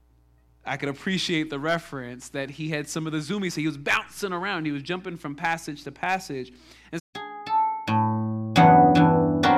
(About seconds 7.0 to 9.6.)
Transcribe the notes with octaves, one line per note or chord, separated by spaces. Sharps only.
G#4
A4
A2
E2 G2 C#3 F#3 B3 F#5
G2 E3
F#3 C4 F#4 A#4 B4 D5